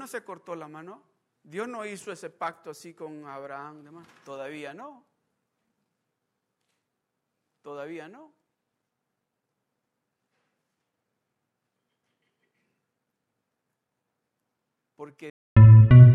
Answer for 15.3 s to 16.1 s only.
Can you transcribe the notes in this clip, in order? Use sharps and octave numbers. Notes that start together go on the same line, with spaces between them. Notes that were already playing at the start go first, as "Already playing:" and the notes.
A2
B2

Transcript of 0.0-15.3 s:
no se cortó la mano. Dios no hizo ese pacto así con Abraham. Demás. Todavía no. Todavía no. Porque